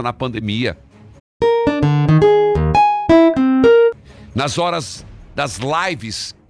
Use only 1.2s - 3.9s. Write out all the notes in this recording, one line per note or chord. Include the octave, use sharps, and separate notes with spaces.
A#4
D4
D3
D#3
G#4
D#2
G#5
E4
C4
A#4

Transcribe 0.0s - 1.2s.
na pandemia.